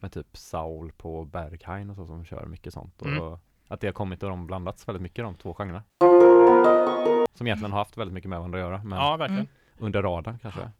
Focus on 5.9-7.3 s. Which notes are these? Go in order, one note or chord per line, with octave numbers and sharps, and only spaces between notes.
F3
A#4
B3
D#5
C#6
A#4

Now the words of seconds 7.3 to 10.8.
Som egentligen har haft väldigt mycket med varandra att göra. Men ja, verkligen. Mm. under radarn kanske.